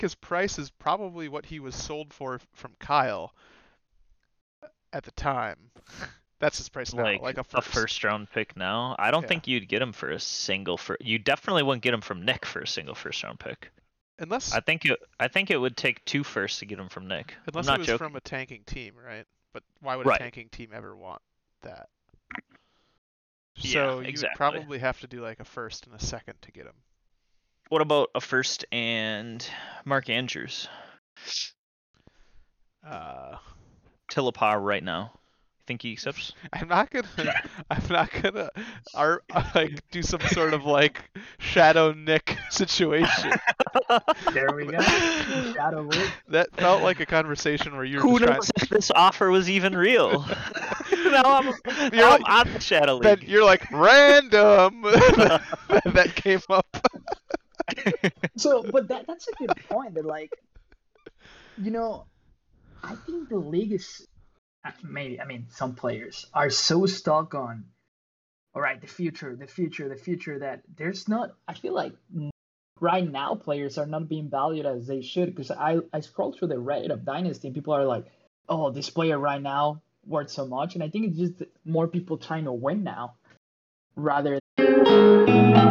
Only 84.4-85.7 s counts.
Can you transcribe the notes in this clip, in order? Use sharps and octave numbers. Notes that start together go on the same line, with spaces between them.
C4 C#4 G4 G#4
G#3 G#4 A#4
A#2 G#3 B3 E4
A3 F5 G5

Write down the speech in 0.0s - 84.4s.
his price is probably what he was sold for from Kyle at the time. That's his price now, like, like a a first. first round pick now i don't Yeah. think you'd get him for a single for you definitely wouldn't get him from nick for a single first round pick Unless, I think it. I think it would take two firsts to get him from Nick. unless I'm it was joking. from a tanking team, right? But why would Right. a tanking team ever want that? Yeah, So you would probably have to do like a first and a second to get him. What about a first and Mark Andrews? Uh, Tillapar right now. You think he accepts? I'm not gonna. I'm not gonna. Ar- like do some sort of like shadow Nick situation. There we go. Shadow League. That felt like a conversation where you were Who just trying. knows if this offer was even real? now I'm, now You're I'm like- on the Shadow Then League. you're like random. that came up. So, but that that's a good point. That like, you know, I think the league is maybe. I mean, some players are so stuck on, all right, the future, the future, the future. That there's not. I feel like right now players are not being valued as they should. Because I I scroll through the Reddit of Dynasty, and people are like, oh, this player right now worth so much, and I think it's just more people trying to win now. rather